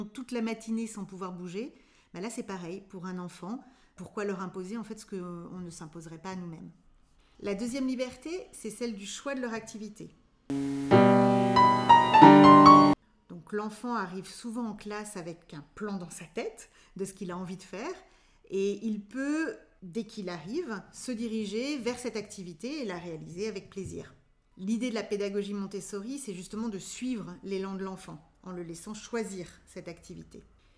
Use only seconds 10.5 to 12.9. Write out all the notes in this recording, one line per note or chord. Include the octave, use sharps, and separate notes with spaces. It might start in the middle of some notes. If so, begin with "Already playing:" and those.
Already playing: C#3
B2 G3
B5
A#5
A5
D3 G3 A#5
C6
C#6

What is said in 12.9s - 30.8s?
Donc l'enfant arrive souvent en classe avec un plan dans sa tête de ce qu'il a envie de faire et il peut, dès qu'il arrive, se diriger vers cette activité et la réaliser avec plaisir. L'idée de la pédagogie Montessori, c'est justement de suivre l'élan de l'enfant en le laissant choisir cette activité.